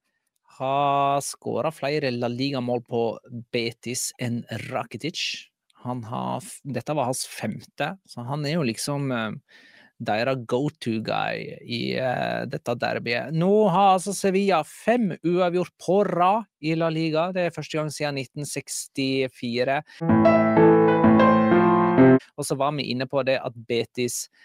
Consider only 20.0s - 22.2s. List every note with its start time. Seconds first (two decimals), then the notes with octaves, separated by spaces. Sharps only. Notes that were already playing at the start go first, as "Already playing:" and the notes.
Already playing: E3
20.09 A2
20.25 E5
20.57 E3 A4
20.88 B4
21.04 A2
21.19 C5
21.51 F3
21.98 C3